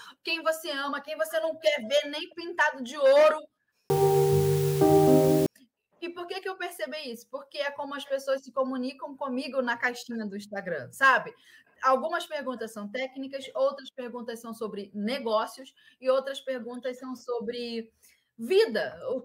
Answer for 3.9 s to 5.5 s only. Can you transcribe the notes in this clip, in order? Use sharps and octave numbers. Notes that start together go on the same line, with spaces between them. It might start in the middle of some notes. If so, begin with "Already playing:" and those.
Already playing: G2 D3 G4 A#4
G2 D3
F2 D#3 D#4 G4
C4 D#4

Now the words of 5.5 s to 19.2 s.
E por que, que eu percebi isso? Porque é como as pessoas se comunicam comigo na caixinha do Instagram, sabe? Algumas perguntas são técnicas, outras perguntas são sobre negócios e outras perguntas são sobre vida.